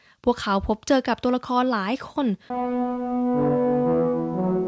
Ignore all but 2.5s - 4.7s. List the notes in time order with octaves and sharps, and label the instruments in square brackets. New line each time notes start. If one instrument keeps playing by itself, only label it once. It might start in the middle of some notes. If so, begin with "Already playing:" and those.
Already playing: [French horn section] B3
B3
[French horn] D3
E3
[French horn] F#3 [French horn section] A3